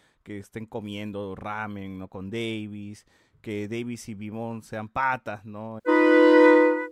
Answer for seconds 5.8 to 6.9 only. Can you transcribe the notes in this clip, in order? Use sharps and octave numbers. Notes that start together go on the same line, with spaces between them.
D#4 F4 B4